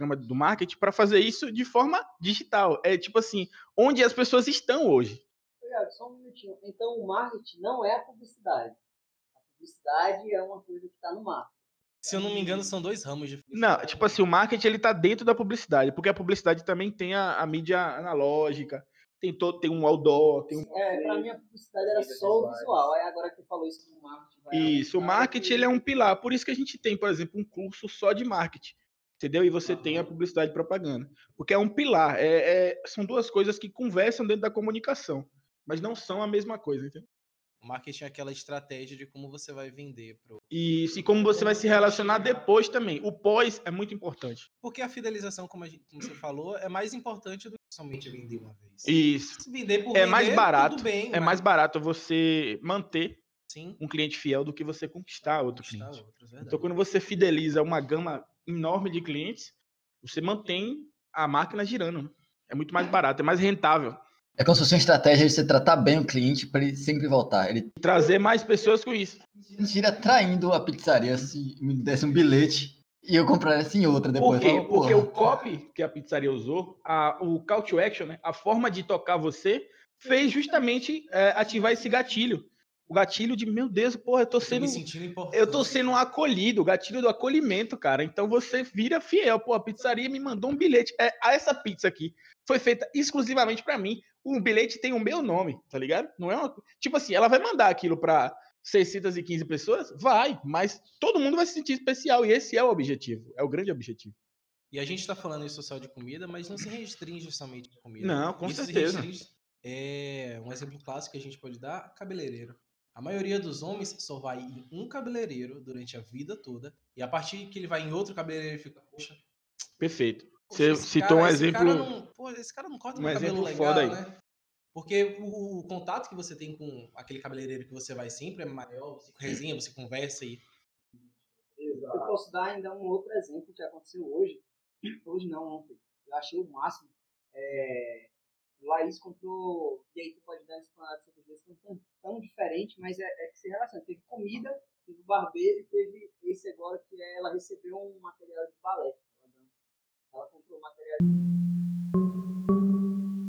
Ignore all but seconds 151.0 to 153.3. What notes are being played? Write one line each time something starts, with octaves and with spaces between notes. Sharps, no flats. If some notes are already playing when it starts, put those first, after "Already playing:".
Already playing: F3
F#3
G3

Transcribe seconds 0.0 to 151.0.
gama do marketing para fazer isso de forma digital. É tipo assim, onde as pessoas estão hoje. Só um minutinho. Então, o marketing não é a publicidade. A publicidade é uma coisa que está no marketing. Se eu não me engano, são dois ramos de Não, tipo assim, o marketing ele tá dentro da publicidade, porque a publicidade também tem a, a mídia analógica, tem todo, tem um outdoor, tem um... É, pra mim a publicidade era só o visual. Aí agora que falou isso do marketing. Isso, o marketing ele é um pilar. Por isso que a gente tem, por exemplo, um curso só de marketing. Entendeu? E você tem a publicidade e propaganda. Porque é um pilar. É, é, são duas coisas que conversam dentro da comunicação, mas não são a mesma coisa, entendeu? O marketing é aquela estratégia de como você vai vender pro. Isso, e como você vai se relacionar depois também. O pós é muito importante. Porque a fidelização, como, gente, como você falou, é mais importante do que somente vender uma vez. Isso. Se vender por é vender, mais barato. tudo bem, é mas- mais barato você manter Sim. um cliente fiel do que você conquistar outro conquistar cliente. outros, verdade. Então, quando você fideliza uma gama enorme de clientes, você mantém a máquina girando. É muito mais barato, é mais rentável. É como se fosse uma estratégia de você tratar bem o cliente para ele sempre voltar. Ele E trazer mais pessoas com isso. tira traindo a pizzaria se me desse um bilhete e eu comprasse em outra Por depois. quê? Eu falo, Porque o copy que a pizzaria usou, a- o call to action, né, a forma de tocar você, fez justamente é, ativar esse gatilho. O gatilho de, meu Deus, porra, eu tô Eu sendo importante. Eu tô sendo acolhido, o gatilho do acolhimento, cara. Então você vira fiel. Pô, a pizzaria me mandou um bilhete. É, essa pizza aqui foi feita exclusivamente pra mim. O bilhete tem o meu nome, tá ligado? Não é uma. Tipo assim, ela vai mandar aquilo pra 615 pessoas? Vai, mas todo mundo vai se sentir especial. E esse é o objetivo. É o grande objetivo. E a gente tá falando em social de comida, mas não se restringe somente a comida. Não, com Isso se certeza. restringe- é um exemplo clássico que a gente pode dar, cabeleireiro. A maioria dos homens só vai em um cabeleireiro durante a vida toda, e a partir que ele vai em outro cabeleireiro, ele fica, poxa, Perfeito. poxa, Você citou cara- um esse exemplo. cara não- pô, esse cara não corta um meu cabelo exemplo legal, foda aí. né? Porque o, o contato que você tem com aquele cabeleireiro que você vai sempre é maior, você resenha, você conversa e Eu posso dar ainda um outro exemplo que aconteceu hoje. Hoje não, ontem. Eu achei o máximo. É... Laís comprou, e aí tu pode dar uma explanada sobre isso, tão, tão, tão diferente, mas é, é que se relaciona. Teve comida, teve barbeiro e teve esse agora que é, ela recebeu um material de balé. Ela, comprou o material